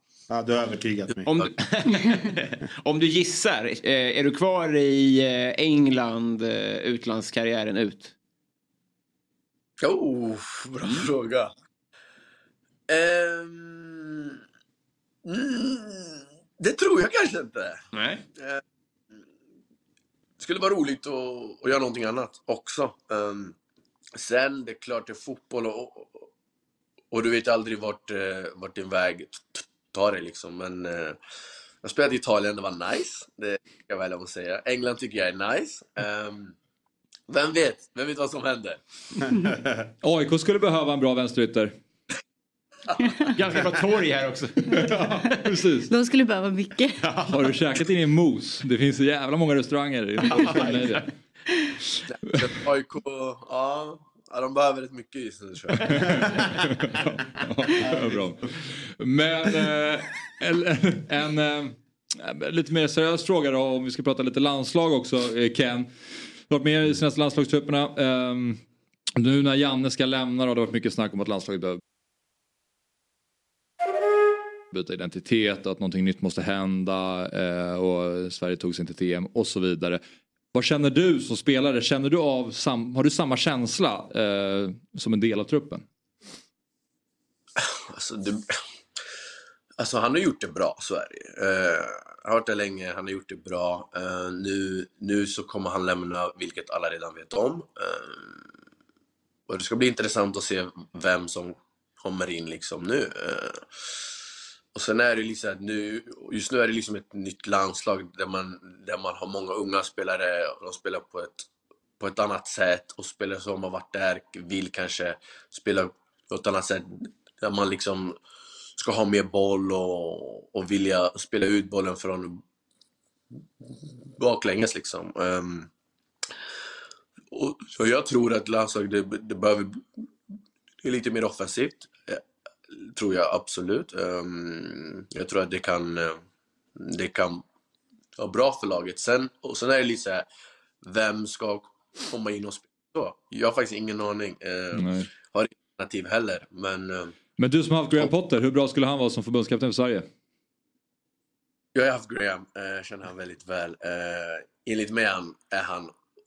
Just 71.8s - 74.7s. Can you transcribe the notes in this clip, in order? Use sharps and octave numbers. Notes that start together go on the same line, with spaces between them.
F5
G4
D#5
G#4